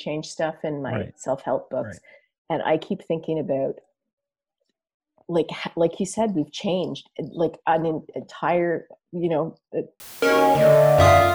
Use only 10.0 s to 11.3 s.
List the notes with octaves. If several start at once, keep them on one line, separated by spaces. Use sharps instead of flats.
D#2 C#4 F#4 A#4 D#5
D3 A3 D5 D#5
F#2 F4 E5 D#6